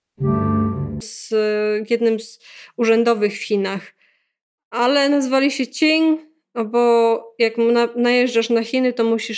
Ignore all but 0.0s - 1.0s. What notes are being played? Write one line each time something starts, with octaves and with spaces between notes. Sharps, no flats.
D2 G2 C#3 A3 G4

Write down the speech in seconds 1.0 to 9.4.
z, jednym z urzędowych w Chinach. Ale nazwali się Qing, no bo jak na, najeżdżasz na Chiny, to musisz